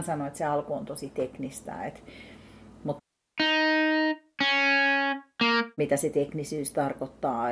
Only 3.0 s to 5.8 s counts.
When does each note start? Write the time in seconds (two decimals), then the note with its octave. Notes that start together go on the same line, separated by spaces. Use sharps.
3.40 D#4
4.41 C#4
5.41 A#3